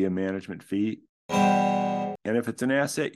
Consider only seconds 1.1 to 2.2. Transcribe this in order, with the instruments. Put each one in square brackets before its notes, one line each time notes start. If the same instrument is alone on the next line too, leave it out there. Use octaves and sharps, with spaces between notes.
[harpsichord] E2 B2 G3 C5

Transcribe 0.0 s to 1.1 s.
a management fee.